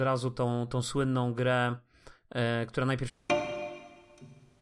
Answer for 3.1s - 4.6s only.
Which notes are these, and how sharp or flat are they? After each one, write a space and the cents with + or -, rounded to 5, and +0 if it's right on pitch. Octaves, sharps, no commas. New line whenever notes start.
D4 +20 F4 +0